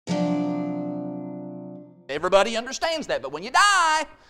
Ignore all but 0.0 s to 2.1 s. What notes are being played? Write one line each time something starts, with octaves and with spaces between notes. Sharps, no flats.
C3 F3 F#3 D4